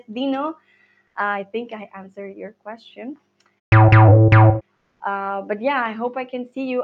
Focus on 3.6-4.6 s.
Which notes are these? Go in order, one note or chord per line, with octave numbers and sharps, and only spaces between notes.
A2
A2
G2
A2
A2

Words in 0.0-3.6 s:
Dino, I think I answered your question.